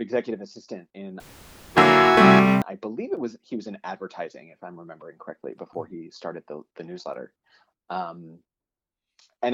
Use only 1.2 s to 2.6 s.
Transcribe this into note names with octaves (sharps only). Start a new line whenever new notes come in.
D3 F#3 A#3 E4 F#4 G#5
C3 G3 A3